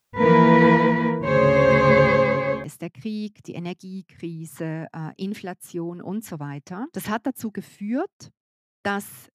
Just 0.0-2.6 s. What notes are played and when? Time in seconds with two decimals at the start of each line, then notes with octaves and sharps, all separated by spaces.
0.17 E3 F3 A#3 A#4 B4
1.23 D2 C#3 G#4 C5 C#5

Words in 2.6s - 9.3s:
es der Krieg, die Energiekrise, äh, Inflation und so weiter. Das hat dazu geführt, dass